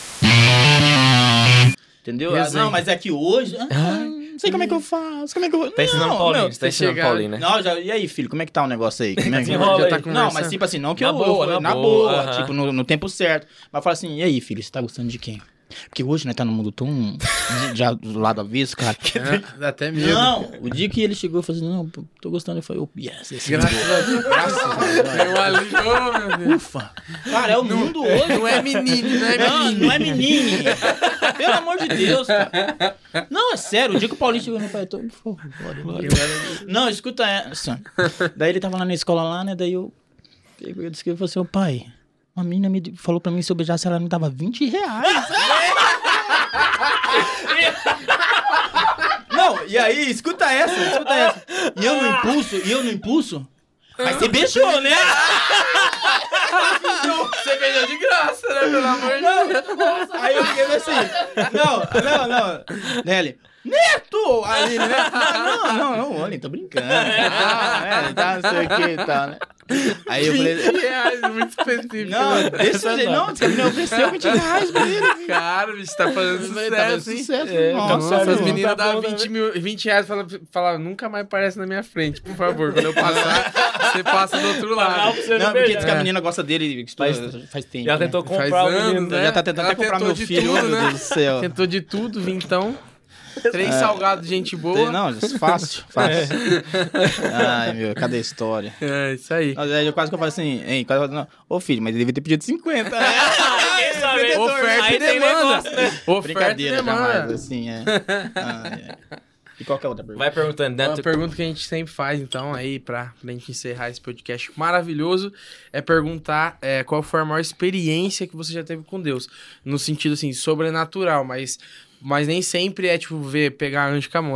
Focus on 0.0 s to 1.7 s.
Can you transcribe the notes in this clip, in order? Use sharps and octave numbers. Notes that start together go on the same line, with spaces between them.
A2
A#2
B2
D3
D3
C3
B2
A#2
B2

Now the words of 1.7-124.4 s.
Tá, Entendeu? Ah, não, mas é que hoje... Ah, não sei como é que eu faço, como é que eu tá ensinando Não, Paulinho, meu, você tá ensinando chegar- Paulinho, né? Não, já, e aí, filho, como é que tá o negócio aí? Como é que... Já tá aí. conversando. Não, mas tipo assim, não que Na eu... boa, eu- na na boa, boa, aham. tipo, no, no tempo certo. Mas fala assim, e aí, filho, você tá gostando de quem? Porque hoje, né, tá no mundo tão... já do lado avesso, cara. É, dá até medo. Não, o dia que ele chegou, eu falei assim, não, tô gostando. Eu falei, oh, yes, esse Graças a Deus. Graças a Deus. Meu Deus. Ufa. Cara, é o mundo hoje. Não é menino, não é Não, menino. não é menino. Pelo amor de Deus, cara. Não, é sério. O dia que o Paulinho chegou no pai, eu tô... por favor, Não, escuta essa. Daí ele tava lá na escola lá, né? Daí eu... Eu disse que ele falou assim, ô pai... Uma menina me falou pra mim se eu beijasse ela me dava 20 reais. Não, e aí, escuta essa, escuta essa. E eu no impulso, e eu no impulso. Mas você beijou, né? Você beijou de graça, né? Pelo amor de Deus. Aí eu fiquei assim, não, não, não. Nelly, Neto! Aí, né? Não, não, não, olha, tô brincando. Ah, é, tá, não sei o que e tal, né? Aí eu falei, 20 reais, muito específico. não, né? desse jeito, não, você me ofereceu 20 reais pra ele. Cara, bicho, tá fazendo Tá fazendo sucesso, sucesso, É, nossa, Nossa, as meninas tá davam bom, 20, mil, 20 reais e falavam, falavam, nunca mais aparece na minha frente, por favor. Quando eu passar, você passa do outro lado. Não, porque diz que a menina gosta dele Faz- faz, tempo. Já né? tentou comprar o menino. né? Já tá tentando até comprar meu filho, tudo, meu né? Deus do céu. Tentou de tudo, vintão. Três salgados, gente boa. Tem- Não, fácil, fácil. Ai, meu, cadê a história? É, isso aí. Mas aí eu quase que eu falei assim, hein, quase eu falei, não, ô filho, mas ele devia ter pedido 50, né? Sabe? Oferta Aí e demanda. negócio, né? Oferta Brincadeira jamais, demanda. assim, é. Ai, ai. E qual que é a outra pergunta? Vai perguntando, Uma Neto. pergunta que a gente sempre faz, então, aí, pra, pra gente encerrar esse podcast maravilhoso, é perguntar é, qual foi a maior experiência que você já teve com Deus. No sentido, assim, sobrenatural, mas, mas nem sempre é, tipo, ver, pegar anjo com a mão.